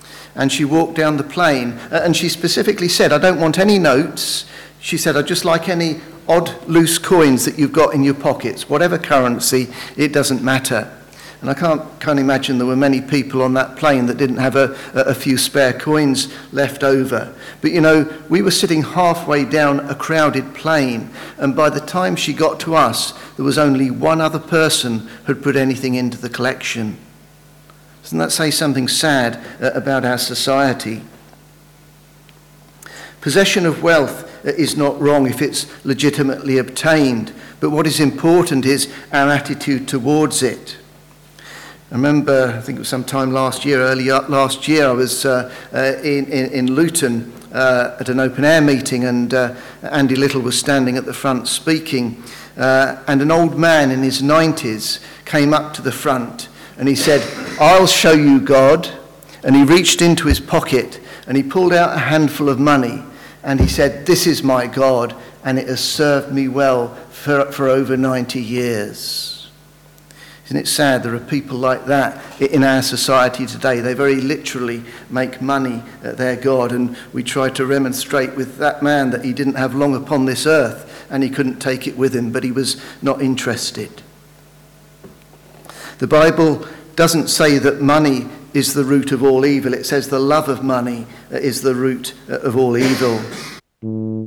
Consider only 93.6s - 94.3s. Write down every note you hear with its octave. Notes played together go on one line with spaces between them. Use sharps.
A2